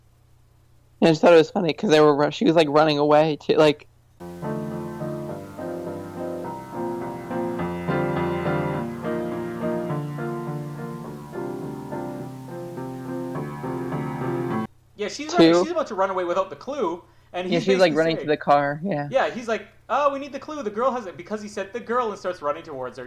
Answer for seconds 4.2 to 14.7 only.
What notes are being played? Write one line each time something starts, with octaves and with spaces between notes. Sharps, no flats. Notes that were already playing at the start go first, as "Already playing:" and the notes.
Already playing: F2
D3 F3 A3 D#4
F2
D3 F3 A3 D#4
G2
F3 C4 D#4
G2
F3 C4 D#4
C2
A#2 F3 C4
C2
A#2 F3 C4
F2
D3 G3 C4 F4
F2
D3 G3 C4 F4
A#2
F3 A#3 D#4
A#2
F3 A#3 D#4
D3
F3 A#3 F4
D3
F3 A#3 F4
D2
C3 G3 D4 F4
D2
C3 G3 D4 F4
C3
F3 C4
C3
F3 C4
D2
C3 F3
D2
C3 F3
A2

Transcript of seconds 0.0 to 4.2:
Yeah, I just thought it was funny because they were. She was like running away to like.